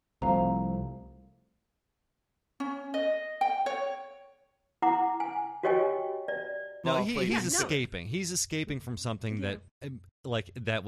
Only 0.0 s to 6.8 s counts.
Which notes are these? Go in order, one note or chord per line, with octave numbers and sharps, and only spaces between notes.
C2 F3 A3 C4 F5 A#5
C#4
D#5
G5
C#5
E4 F#5 A#5 D6
G#5
F#4 G4 C#5 D#5 G5 G#5
D5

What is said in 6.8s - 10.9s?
no, he, he's into it. escaping. He's escaping from something that, um, like that.